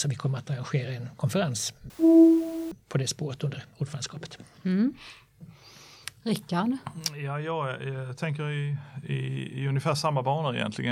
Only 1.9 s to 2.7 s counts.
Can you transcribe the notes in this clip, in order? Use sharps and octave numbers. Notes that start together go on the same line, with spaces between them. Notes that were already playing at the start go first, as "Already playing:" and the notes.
E4